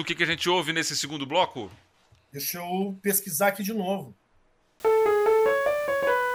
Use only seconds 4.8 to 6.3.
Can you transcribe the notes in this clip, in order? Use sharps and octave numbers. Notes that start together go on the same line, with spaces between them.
A4
G#4
A4
C#5
D5
C#5
C#5
B4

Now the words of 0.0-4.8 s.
O que, que a gente ouve nesse segundo bloco? Deixa eu pesquisar aqui de novo.